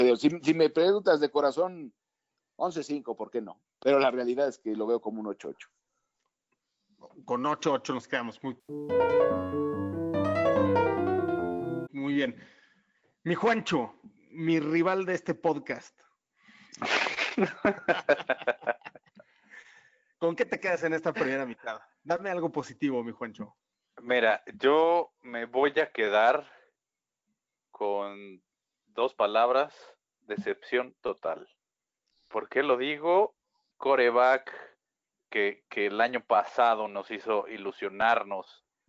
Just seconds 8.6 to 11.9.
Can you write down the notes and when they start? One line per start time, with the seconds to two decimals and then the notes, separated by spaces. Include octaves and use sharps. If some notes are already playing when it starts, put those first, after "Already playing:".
8.69 D3
8.89 F#2 B4
9.00 A#4
9.09 D3 B4
9.20 C#5
9.30 F#2
9.52 D3
9.73 G2
9.93 E3
10.14 G2 D5
10.25 D#5
10.35 E3 E5
10.45 C#5
10.56 G2 C5
10.65 B4
10.76 E3 A#4
10.86 G4
10.97 G2 F4
11.07 F#4
11.18 E3 F4
11.28 F4
11.38 F2
11.60 C3 E3